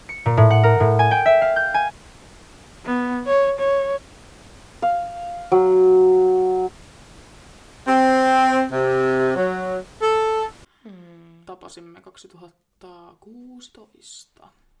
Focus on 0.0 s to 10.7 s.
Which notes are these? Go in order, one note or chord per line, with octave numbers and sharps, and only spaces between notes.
C#7
A#2
A2
F#5
A#4
A2
G#5
G5
E5
F5
G6
G#5
B3
C#5
C#5
F5
F#3
C4
C3
F#3
A4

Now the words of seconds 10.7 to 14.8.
Hmm. Tapasimme 2016.